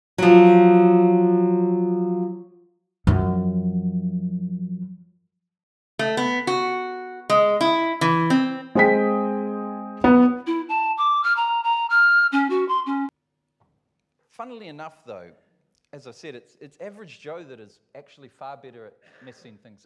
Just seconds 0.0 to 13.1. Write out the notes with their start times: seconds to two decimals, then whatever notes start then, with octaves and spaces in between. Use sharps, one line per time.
0.18 F3 F#3
3.07 F#2 F3
5.99 A3
6.17 B3
6.47 F#4
7.30 G#3
7.61 E4
8.01 E3
8.30 C4
8.75 G#3 C4 G#4 G5 B6
10.04 B3
10.47 E4
10.69 A5
10.98 D6
11.24 F6
11.36 A#5
11.64 A#5
11.90 F6
12.32 C#4
12.50 F#4
12.69 C6
12.86 C#4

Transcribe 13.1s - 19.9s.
funnily enough, though, as I said, it's, it's average Joe that is actually far better at messing things